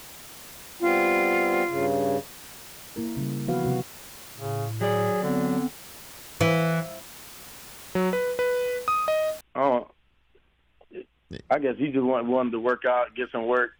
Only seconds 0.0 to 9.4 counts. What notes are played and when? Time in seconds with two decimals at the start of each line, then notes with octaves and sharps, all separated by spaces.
0.81 G3 B3 C4 F4
1.68 G2 C#3
2.96 A#3 E4 A#4
3.17 C#3 G3
3.47 E3 F3 B3 F#4 B4 F5
3.64 C3 F#3 F#4
4.38 A2 C#3
4.81 F#3 G#4 D5
5.23 D3 B3 C4
6.41 E3
7.95 F#3
8.13 B4
8.39 B4
8.88 D#6
9.08 D#5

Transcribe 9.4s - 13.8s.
Um, I guess he just wanted, wanted to work out, get some work.